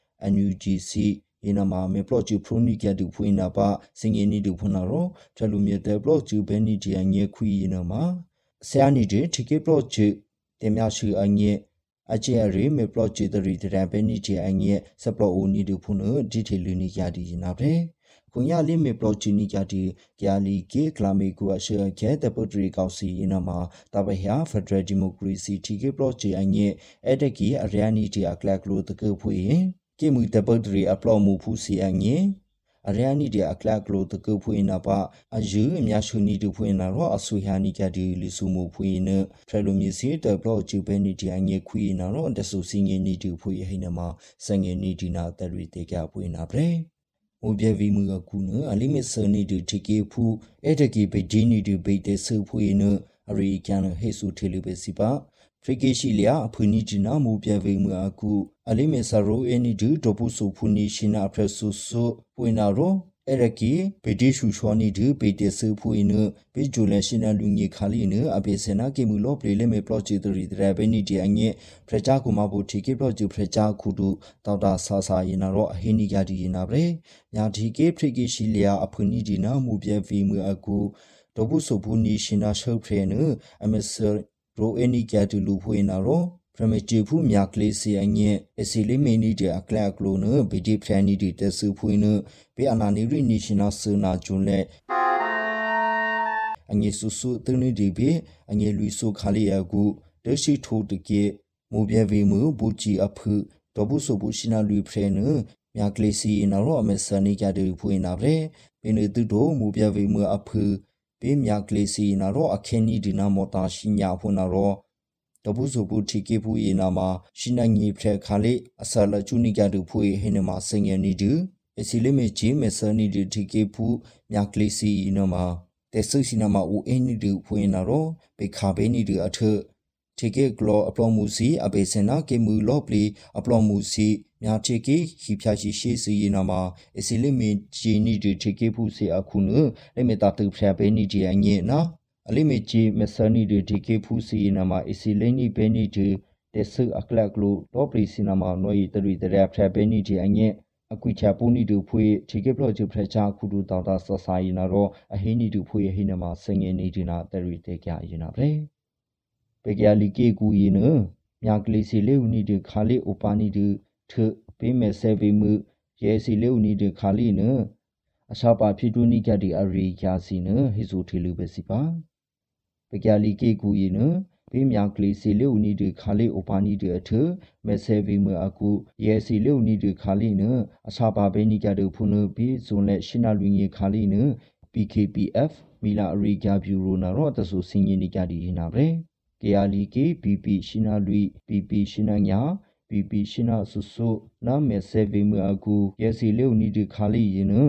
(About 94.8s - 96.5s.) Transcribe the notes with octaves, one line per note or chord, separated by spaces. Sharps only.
C4 F4 F#4 G#4
A3 A#5
A5